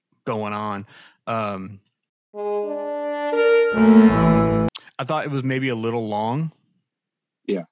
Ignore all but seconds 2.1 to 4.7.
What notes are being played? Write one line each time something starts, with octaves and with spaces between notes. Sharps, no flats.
G#3
D4
A#4
F#2 A3 A#3
A1 E3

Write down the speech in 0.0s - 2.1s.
going on. Um,